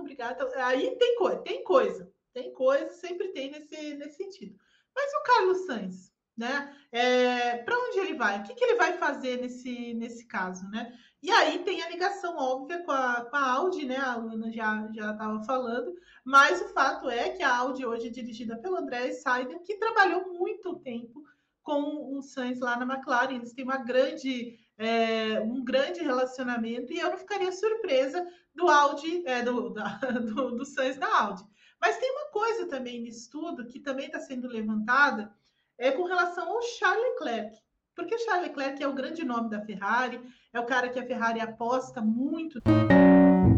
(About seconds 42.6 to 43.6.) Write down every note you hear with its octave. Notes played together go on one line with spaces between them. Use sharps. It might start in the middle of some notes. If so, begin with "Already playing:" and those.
A2 D#4
F#3 C#4 D5 A#6
C2 F2 A2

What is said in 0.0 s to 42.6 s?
obrigado. Aí tem coisa, tem coisa, tem coisa, sempre tem nesse, nesse sentido. Mas o Carlos Sainz, né? É, para onde ele vai? O que, que ele vai fazer nesse, nesse caso, né? E aí tem a ligação óbvia com a, com a Audi, né? A Luana já já estava falando, mas o fato é que a Audi hoje é dirigida pelo André Seiden, que trabalhou muito tempo com o Sainz lá na McLaren. Eles têm uma grande, é, um grande relacionamento e eu não ficaria surpresa do Audi, é, do, da, do, do Sainz da Audi. Mas tem uma coisa também nisso tudo que também está sendo levantada é com relação ao Charles Leclerc. Porque Charles Leclerc é o grande nome da Ferrari, é o cara que a Ferrari aposta muito